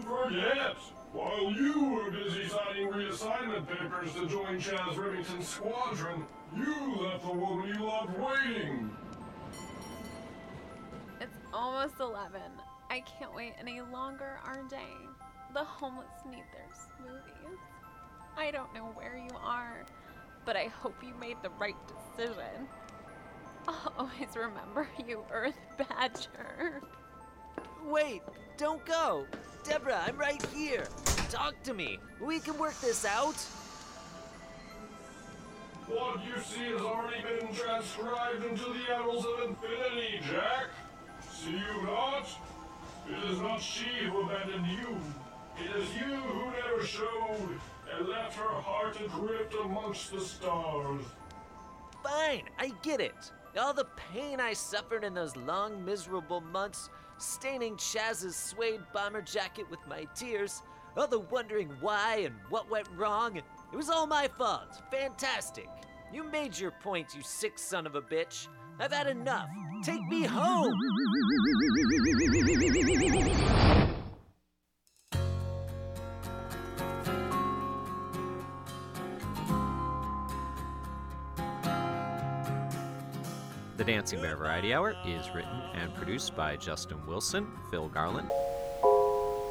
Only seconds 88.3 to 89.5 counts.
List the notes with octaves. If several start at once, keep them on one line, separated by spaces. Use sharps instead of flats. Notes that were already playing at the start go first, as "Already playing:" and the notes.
Already playing: A#4 C#5 F5 G#5
G#4 C5 F5 G#5 B5